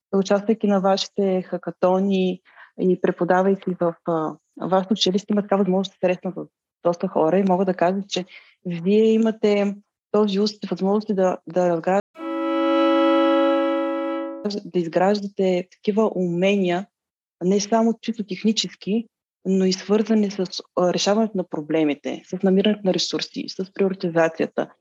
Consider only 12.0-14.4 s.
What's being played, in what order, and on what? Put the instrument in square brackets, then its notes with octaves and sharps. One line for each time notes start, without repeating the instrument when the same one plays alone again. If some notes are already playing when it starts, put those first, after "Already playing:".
[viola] C#4 E4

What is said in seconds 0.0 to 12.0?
участвайки на вашите хакатони и преподавайки в вашето училище има така възможност да се срещна с доста хора и мога да кажа, че вие имате този уст, възможности да, да,